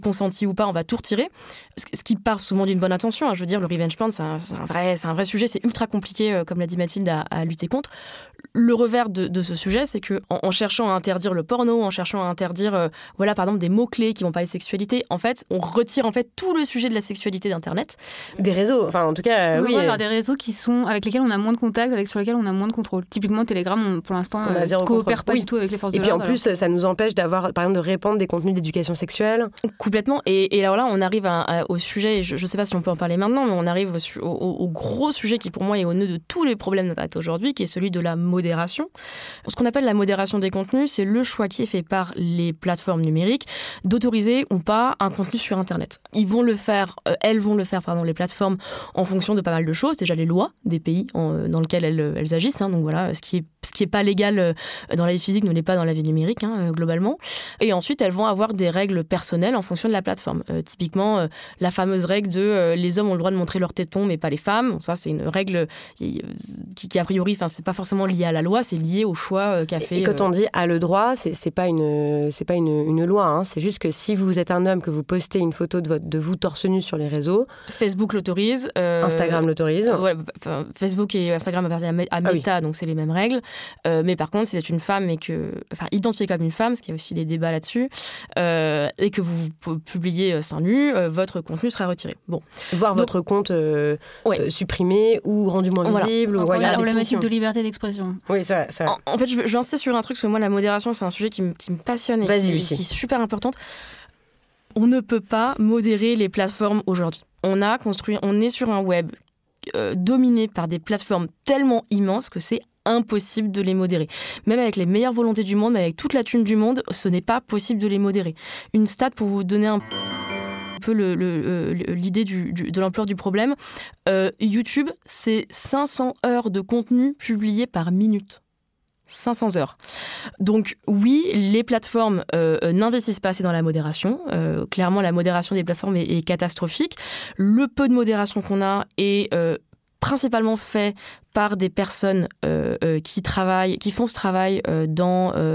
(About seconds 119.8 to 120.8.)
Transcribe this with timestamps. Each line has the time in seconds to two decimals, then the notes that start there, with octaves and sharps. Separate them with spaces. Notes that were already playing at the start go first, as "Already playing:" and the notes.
Already playing: A2
119.91 G2 G7
120.11 F2 C7
120.29 G3 D7
120.48 D7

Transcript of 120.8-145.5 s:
peu euh, l'idée de l'ampleur du problème. Euh, YouTube, c'est 500 heures de contenu publié par minute. 500 heures. Donc oui, les plateformes n'investissent pas assez dans la modération. clairement, la modération des plateformes est, est catastrophique. Le peu de modération qu'on a est principalement fait par des personnes euh, euh, qui travaillent, qui font ce travail euh, dans